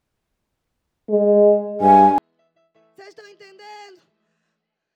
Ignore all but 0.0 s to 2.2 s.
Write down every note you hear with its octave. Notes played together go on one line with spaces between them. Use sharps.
G#3
G2 G#5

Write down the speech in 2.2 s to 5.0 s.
Vocês estão entendendo?